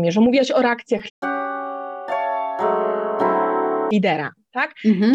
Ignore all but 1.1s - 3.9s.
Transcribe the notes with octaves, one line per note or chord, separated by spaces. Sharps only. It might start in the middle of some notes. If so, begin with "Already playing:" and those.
C#4 G4 F#5
C#5 E5 F5 A5
F#3 G#3 A3
D3 F#3 C4 E4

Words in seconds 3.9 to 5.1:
lidera, tak? Mhm.